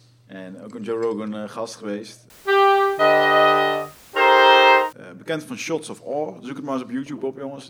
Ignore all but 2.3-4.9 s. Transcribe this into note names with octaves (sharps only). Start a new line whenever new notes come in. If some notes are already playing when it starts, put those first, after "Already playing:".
G4
D3 G4 B4 D#5
D#4 G4 A4 A#4 C5